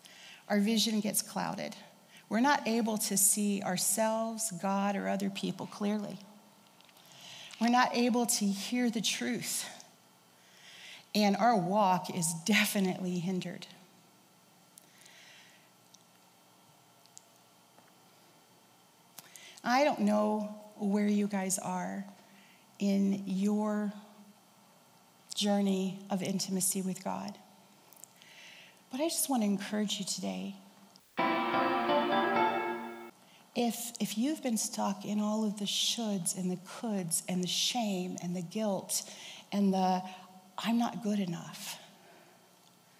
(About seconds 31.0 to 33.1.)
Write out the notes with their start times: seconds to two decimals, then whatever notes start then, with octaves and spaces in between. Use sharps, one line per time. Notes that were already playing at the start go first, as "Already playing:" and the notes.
31.18 A#2 C4 E4
31.54 C4 E4
31.89 D4 F4
32.12 E4 G4
32.36 F4 A4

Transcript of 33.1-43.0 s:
If, if you've been stuck in all of the shoulds and the coulds and the shame and the guilt and the I'm not good enough,